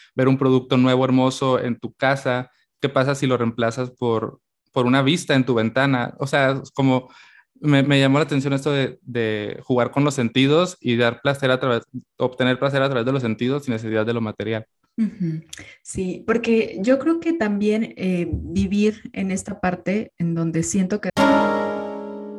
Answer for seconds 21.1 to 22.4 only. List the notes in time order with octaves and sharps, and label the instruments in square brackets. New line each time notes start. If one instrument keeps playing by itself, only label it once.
[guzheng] G#3 C#4 D4 E4 A#4